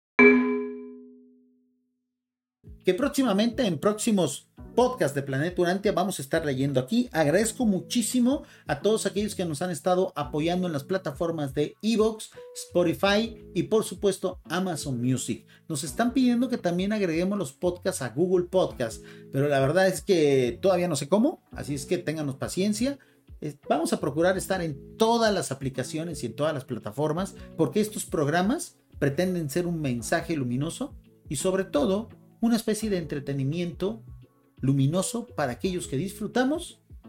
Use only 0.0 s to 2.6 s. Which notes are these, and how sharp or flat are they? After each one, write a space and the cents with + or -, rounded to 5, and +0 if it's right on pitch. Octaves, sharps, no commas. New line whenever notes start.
B3 +25 G#4 +0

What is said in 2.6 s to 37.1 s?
que próximamente en próximos podcast de Planeta Urantia vamos a estar leyendo aquí. Agradezco muchísimo a todos aquellos que nos han estado apoyando en las plataformas de Evox, Spotify y por supuesto Amazon Music. Nos están pidiendo que también agreguemos los podcasts a Google Podcast, pero la verdad es que todavía no sé cómo, así es que ténganos paciencia. Vamos a procurar estar en todas las aplicaciones y en todas las plataformas porque estos programas pretenden ser un mensaje luminoso y sobre todo una especie de entretenimiento luminoso para aquellos que disfrutamos